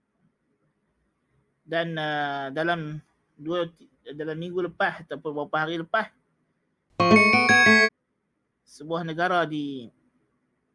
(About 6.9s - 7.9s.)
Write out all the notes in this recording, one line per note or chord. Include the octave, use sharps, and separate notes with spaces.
F3 C#6
A3
G#3 C#7
B3 D7
B3 G#6
A3 B6